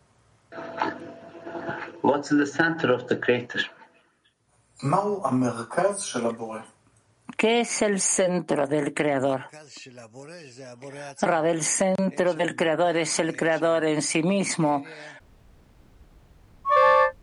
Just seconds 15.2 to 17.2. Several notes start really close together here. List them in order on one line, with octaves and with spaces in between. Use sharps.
C#6 D5 C5 A5